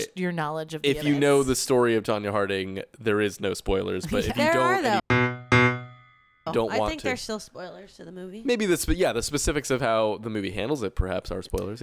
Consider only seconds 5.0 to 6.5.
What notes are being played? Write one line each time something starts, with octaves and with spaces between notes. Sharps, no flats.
B2
B2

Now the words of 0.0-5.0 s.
just your knowledge of. The if you know the story of Tonya Harding, there is no spoilers. But if you There don't are and though.